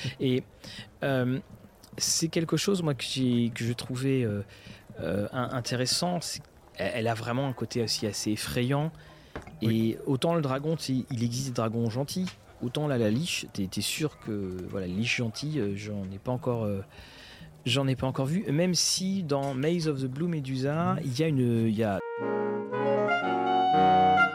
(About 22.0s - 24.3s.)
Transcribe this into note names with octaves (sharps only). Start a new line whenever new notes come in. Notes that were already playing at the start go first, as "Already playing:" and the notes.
Already playing: A#4
A#2 G#3 C#4
B2 G#3 C#4 B4
C#5
D#5
F5
A#2 F#3 C#4 F#5
F#5
F#2 D#3 F#3
F5